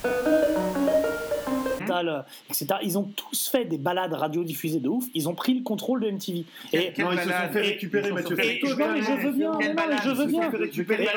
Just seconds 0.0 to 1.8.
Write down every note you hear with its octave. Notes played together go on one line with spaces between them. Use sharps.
B3
D#4
D5
F#3
C#4
D#5
A#4
D5
C4
C5